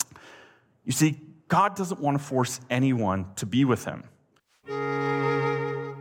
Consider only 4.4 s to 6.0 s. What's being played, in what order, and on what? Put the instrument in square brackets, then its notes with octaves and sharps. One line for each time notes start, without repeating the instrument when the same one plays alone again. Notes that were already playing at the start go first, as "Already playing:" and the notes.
[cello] C#3 A#4 [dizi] G#4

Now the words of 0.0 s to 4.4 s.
You see, God doesn't want to force anyone to be with him.